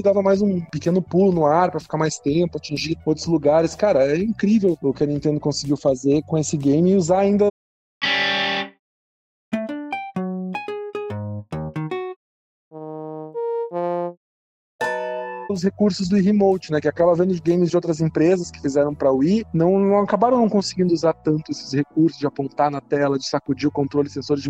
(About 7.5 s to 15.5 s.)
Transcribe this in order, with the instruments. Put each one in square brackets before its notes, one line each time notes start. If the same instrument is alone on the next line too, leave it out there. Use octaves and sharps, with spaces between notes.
[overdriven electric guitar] G3 C#4
[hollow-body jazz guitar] A3
D4
G5
F#3
G#5
G#4
G#4
G#2
D#2
D#3
F#4
[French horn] D#3
A#4
F3
[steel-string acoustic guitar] F#3 B4 [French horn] D#5 [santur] A5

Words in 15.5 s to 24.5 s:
os recursos do remote, né? Que acaba vendo games de outras empresas que fizeram pra Wii, não, não acabaram não conseguindo usar tanto esses recursos de apontar na tela, de sacudir o controle sensor de